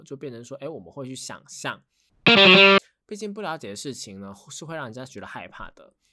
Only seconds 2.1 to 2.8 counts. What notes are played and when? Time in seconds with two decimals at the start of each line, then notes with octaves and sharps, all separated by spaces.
2.28 A#3
2.37 G3
2.45 F#3
2.54 G3